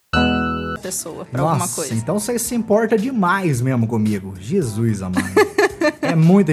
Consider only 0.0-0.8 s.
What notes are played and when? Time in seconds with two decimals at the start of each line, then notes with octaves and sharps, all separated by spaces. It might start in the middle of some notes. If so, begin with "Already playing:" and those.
0.13 E2 B2 G#3 B3 E6 F#6